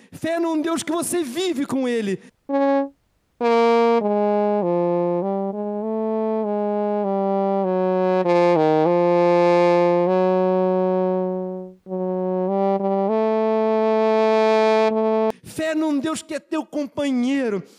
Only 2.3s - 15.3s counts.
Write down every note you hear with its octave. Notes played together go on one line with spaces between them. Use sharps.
C#4
A#3
G#3
F3
G3
G#3
A3
G#3
G3
F#3
F3
D#3
F3
F#3
F#3
G3
G3
A3
A3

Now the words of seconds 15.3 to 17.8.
Fé num Deus que é teu companheiro,